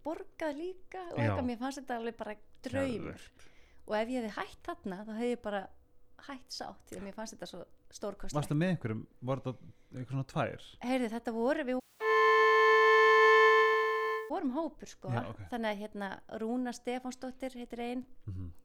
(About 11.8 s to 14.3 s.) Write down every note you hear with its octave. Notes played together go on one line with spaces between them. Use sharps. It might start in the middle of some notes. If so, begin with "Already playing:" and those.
A4 C6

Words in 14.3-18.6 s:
vorum hópur sko. Já, ok. þannig að hérna Rúna Stefánsdóttir heitir einn, mm